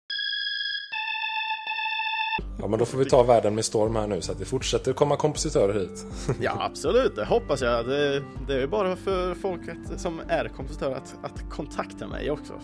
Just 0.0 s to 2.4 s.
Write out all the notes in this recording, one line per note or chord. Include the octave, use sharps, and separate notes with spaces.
G#6
A5
A5